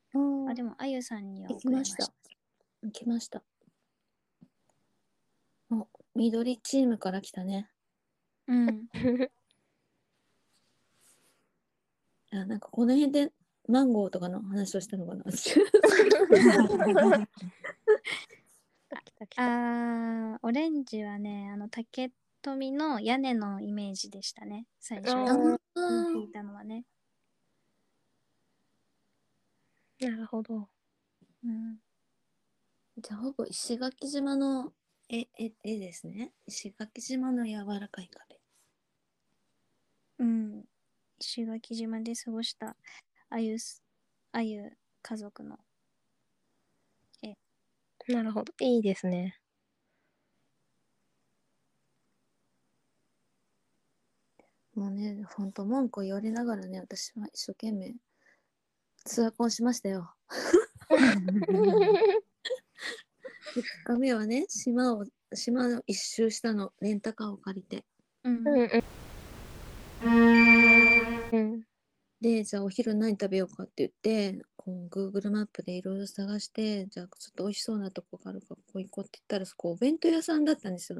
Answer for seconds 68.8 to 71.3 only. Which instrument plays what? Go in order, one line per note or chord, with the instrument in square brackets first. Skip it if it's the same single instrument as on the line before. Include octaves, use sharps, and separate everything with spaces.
[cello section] A#3
[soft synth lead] D7